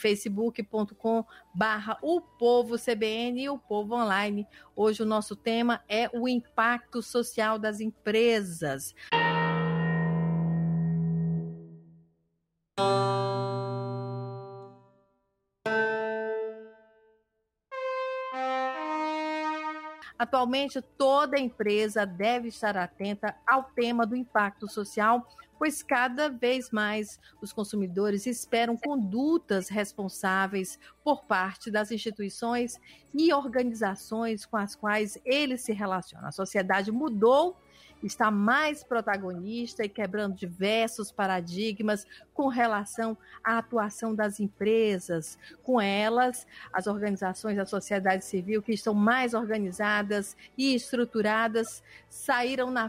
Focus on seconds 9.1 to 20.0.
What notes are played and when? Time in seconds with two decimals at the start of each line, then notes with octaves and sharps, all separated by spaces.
9.13 E2 A#4 A#5
12.78 B2 G3
15.66 A3
17.72 C5
18.33 C4
18.75 D#4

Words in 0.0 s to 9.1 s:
facebook.com barra o Povo CBN e o Povo Online. Hoje o nosso tema é o impacto social das empresas.